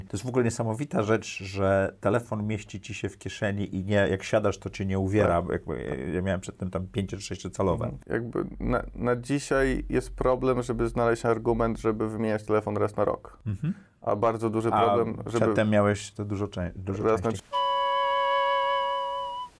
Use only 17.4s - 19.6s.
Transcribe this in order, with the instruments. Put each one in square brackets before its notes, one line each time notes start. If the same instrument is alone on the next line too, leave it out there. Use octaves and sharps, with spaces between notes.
[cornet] C#5 [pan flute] B5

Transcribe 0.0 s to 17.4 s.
To jest w ogóle niesamowita rzecz, że telefon mieści ci się w kieszeni i nie, jak siadasz, to cię nie uwiera. Tak. Jakby, ja- ja miałem przedtem tam 5 czy 6 calowe. Jakby na, na dzisiaj jest problem, żeby znaleźć argument, żeby wymieniać telefon raz na rok. Mhm. A bardzo duży A problem, żeby przedtem miałeś to dużo, czę- dużo raz na częściej.